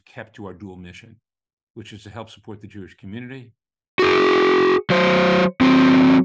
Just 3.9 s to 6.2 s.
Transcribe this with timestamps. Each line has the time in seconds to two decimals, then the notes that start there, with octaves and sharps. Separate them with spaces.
3.99 F#4 G#4
4.90 F#3 C5
5.61 F#3 C4